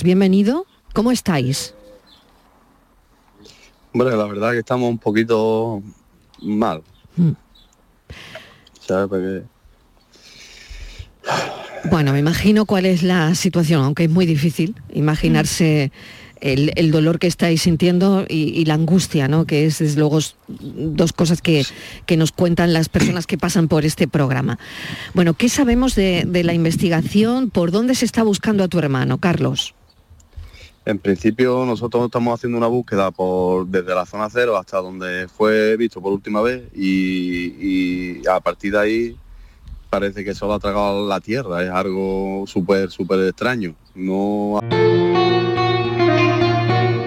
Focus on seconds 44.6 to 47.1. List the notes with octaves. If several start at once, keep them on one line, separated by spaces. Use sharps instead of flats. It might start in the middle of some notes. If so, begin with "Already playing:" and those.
Already playing: A#2
F3 A4
A#2
F#4
A#3
A#2 F#4
A#2
F4
D#4
A#3 F4
A#2 F4
A#3 F#4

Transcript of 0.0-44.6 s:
bienvenido. ¿Cómo estáis? Bueno, la verdad que estamos un poquito mal. Mm. ¿Sabes? Porque Bueno, me imagino cuál es la situación, aunque es muy difícil imaginarse el, dolor que estáis sintiendo y, la angustia, ¿no? Que es, desde luego, dos cosas que, que nos cuentan las personas que pasan por este programa. Bueno, ¿qué sabemos de, de la investigación? ¿Por dónde se está buscando a tu hermano, Carlos? en principio nosotros estamos haciendo una búsqueda por desde la zona cero hasta donde fue visto por última vez y a partir de ahí parece que solo ha tragado la tierra, es algo súper, súper extraño. No